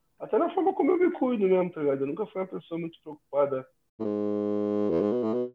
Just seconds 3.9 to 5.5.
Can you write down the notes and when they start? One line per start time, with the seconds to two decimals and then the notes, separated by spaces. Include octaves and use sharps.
4.00 A2
4.04 G#2
4.90 E2
5.01 G#2
5.12 B2
5.23 A2
5.33 B2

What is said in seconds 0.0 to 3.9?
até na forma como eu me cuido mesmo, tá ligado? Eu nunca fui uma pessoa muito preocupada